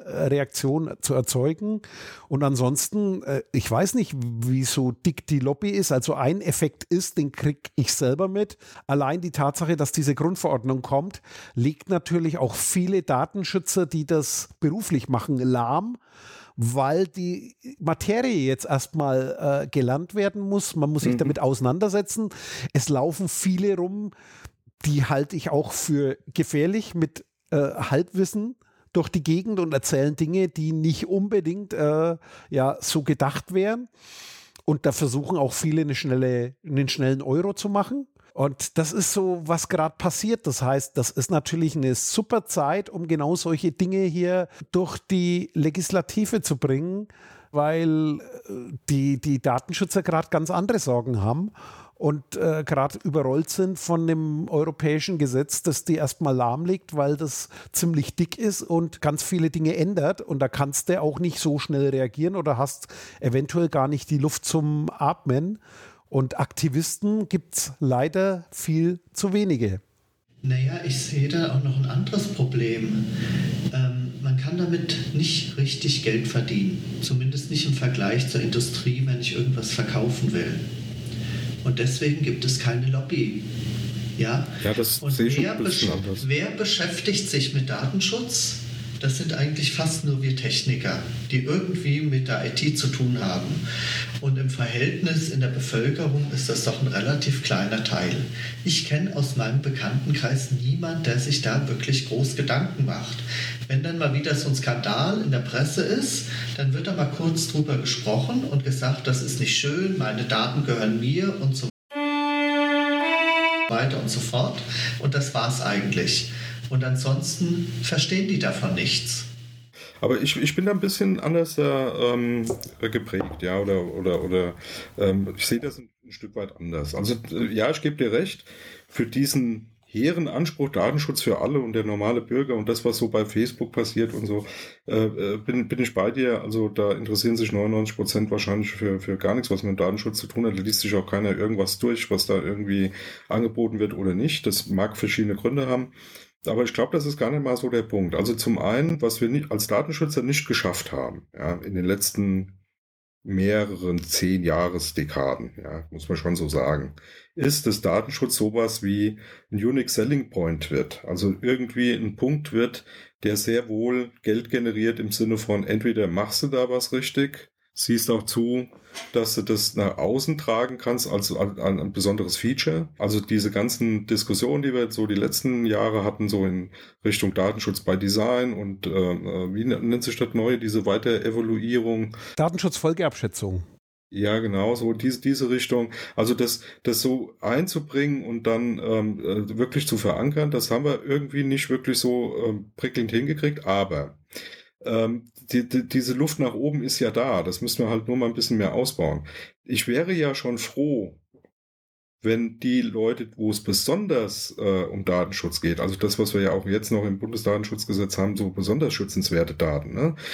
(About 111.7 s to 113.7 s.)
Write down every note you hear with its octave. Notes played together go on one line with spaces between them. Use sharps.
D4
E4